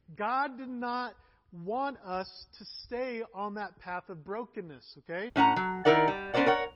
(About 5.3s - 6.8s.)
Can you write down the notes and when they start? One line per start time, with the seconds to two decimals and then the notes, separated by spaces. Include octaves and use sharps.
5.36 A2 C#4 F#5 A#5
5.56 F#3
5.85 D#3 A#3 E4 A#4 D5 F#5
6.08 G3
6.34 B3 C#4 A#4 C5 D5 F#5
6.46 A#4 C#5 F#5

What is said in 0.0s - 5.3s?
God did not want us to stay on that path of brokenness, okay?